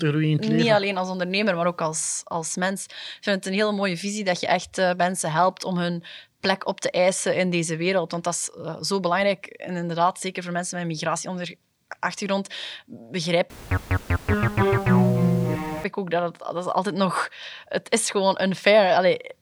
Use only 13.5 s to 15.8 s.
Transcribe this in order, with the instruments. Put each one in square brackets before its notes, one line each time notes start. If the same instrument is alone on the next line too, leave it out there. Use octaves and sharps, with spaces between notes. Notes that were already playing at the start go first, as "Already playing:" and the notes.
[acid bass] F#2
F#2
F2
[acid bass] F#2 [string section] G#3
[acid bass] A#2
[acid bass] A2 [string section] G3
[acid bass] A#2
[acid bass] B2 [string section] F#3
[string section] F3
D#3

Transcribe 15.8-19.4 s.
ik ook dat het, dat is altijd nog... Het is gewoon unfair. Allee,